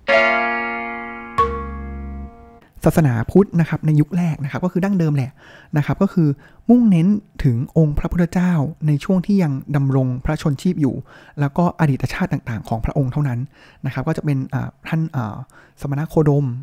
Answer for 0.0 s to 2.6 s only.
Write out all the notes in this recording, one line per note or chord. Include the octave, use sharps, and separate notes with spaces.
A#3 C#4 F4 C#5 E5
C#2 A#4 C#6